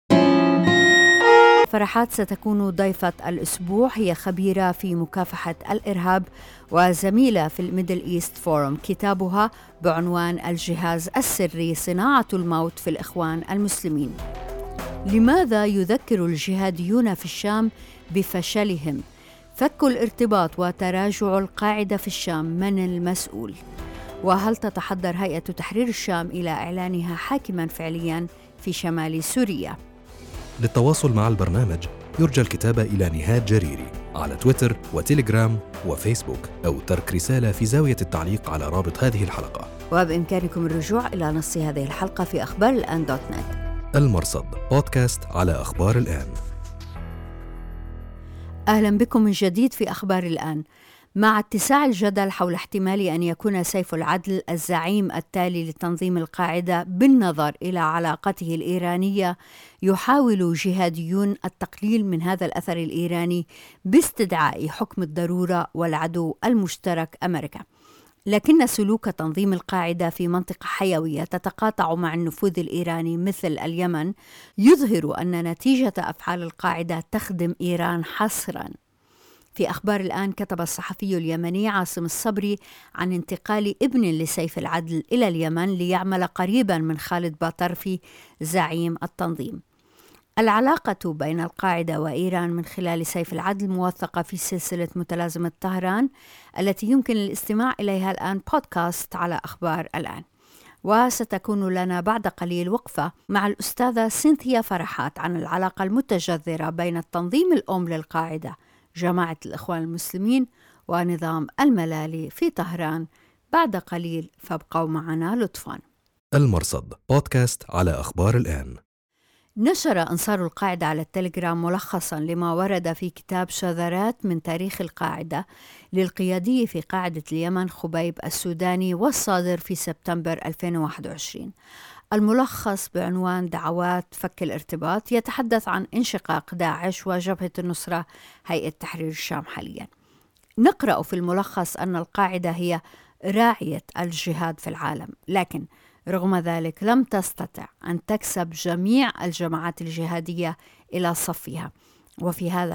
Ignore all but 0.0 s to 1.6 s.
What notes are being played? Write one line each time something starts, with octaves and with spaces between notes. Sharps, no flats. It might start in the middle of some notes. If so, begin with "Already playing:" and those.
F3 C#4 E4
F4 A#6
G#4 A#4